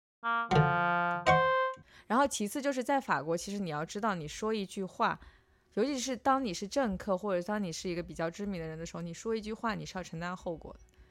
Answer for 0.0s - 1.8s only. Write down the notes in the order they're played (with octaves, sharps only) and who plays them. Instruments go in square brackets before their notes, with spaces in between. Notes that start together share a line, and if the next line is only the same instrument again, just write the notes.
[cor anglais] A#3
[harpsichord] D3 F#3 [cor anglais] F3
[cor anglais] C5 [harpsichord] D#5 F#5 C#6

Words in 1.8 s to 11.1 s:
然后其次就是在法国，其实你要知道，你说一句话，尤其是当你是政客或者当你是一个比较知名的人的时候，你说一句话你是要承担后果的。